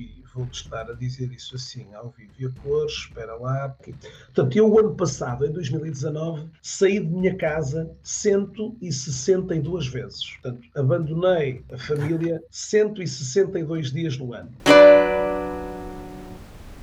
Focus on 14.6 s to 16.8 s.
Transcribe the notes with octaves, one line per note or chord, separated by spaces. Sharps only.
F#3 D4 B4 D5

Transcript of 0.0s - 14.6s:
vou-te estar a dizer isso assim, ao vivo e a cores, espera lá. Portanto, eu ano passado, em 2019, saí de minha casa 162 vezes. Portanto, abandonei a família 162 dias no ano.